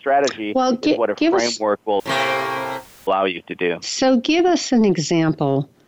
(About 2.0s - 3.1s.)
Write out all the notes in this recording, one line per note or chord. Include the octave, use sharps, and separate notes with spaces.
A2 C3 A#3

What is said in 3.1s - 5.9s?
allow you to do. So, give us an example